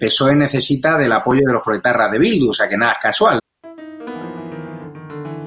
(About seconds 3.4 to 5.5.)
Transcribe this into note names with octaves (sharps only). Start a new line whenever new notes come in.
E4
D#4
A#3
B3
E3
F3
E3
D#3
E3
D3
D#3
D3
E3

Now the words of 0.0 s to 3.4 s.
PSOE necesita del apoyo de los proletarras de Bildu, o sea que nada es casual,